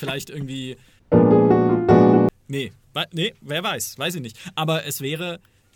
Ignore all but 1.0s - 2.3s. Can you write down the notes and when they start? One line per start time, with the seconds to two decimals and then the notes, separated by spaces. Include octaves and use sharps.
1.12 A#2 F3 G#3 B3 D4 A#4
1.31 G#4
1.50 F#4
1.69 F4
1.88 A#2 F3 G#3 B3 D4 F#4
2.14 F#4